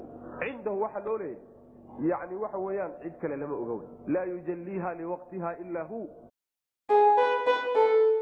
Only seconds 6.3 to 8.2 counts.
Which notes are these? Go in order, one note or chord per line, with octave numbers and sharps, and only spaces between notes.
G#4
B4
B4
A4